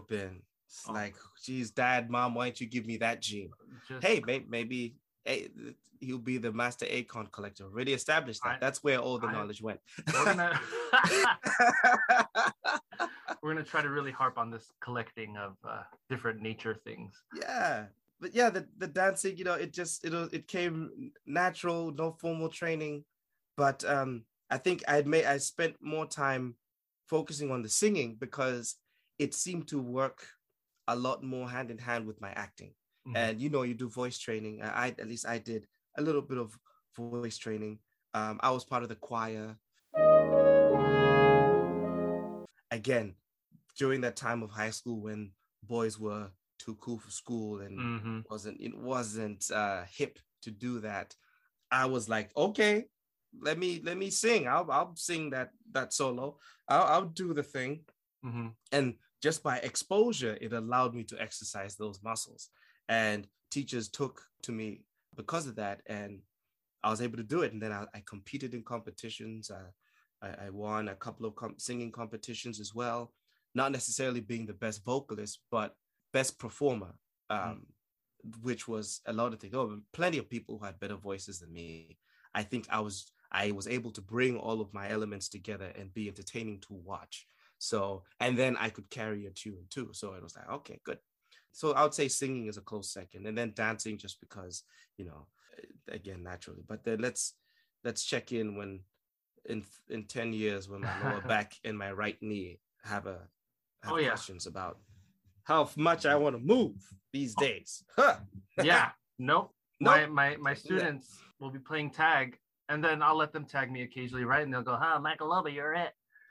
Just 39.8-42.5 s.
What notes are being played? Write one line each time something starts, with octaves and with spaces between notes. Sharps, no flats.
D#2 D#3 G#3 C#4 D#5
C#5
D#2 C#3 G#3 G#4
F2 F3 G#3
D#5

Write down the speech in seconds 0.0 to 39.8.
have been. It's Oh. like, geez, dad, mom, why don't you give me that gene? Just, Hey, maybe, maybe hey, he'll be the master acorn collector. Already established that. I- That's where all the I- knowledge went. we're gonna we're gonna try to really harp on this collecting of uh, different nature things. yeah but yeah the, the dancing you know it just it it came natural no formal training. But um i think i'd made i spent more time focusing on the singing because it seemed to work a lot more hand in hand with my acting. Mhm. and you know you do voice training. I I- at least i did a little bit of voice training. Um i was part of the choir.